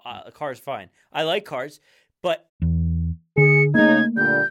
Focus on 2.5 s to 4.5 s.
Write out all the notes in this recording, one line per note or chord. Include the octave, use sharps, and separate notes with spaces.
E2
D3 G#4 C#7
C#3 A3 A#3 D#4 G#6
A#2 D3 G3 G6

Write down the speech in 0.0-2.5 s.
I, a car's fine. I like cars, but